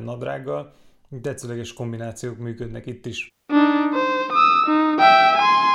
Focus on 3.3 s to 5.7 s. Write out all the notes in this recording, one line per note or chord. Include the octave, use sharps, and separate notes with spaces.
D4 D#4
C5
D#6 E6
D#4
E5 G5
G#5 C6